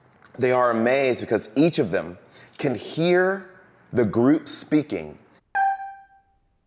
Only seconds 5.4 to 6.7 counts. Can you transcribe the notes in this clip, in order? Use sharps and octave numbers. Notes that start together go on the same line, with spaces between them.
G5